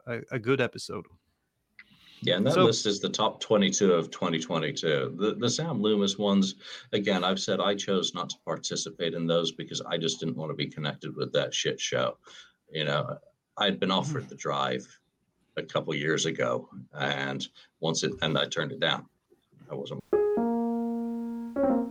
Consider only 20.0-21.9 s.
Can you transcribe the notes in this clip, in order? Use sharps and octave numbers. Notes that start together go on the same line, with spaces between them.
G#4
A#3
C#4
C4
A#3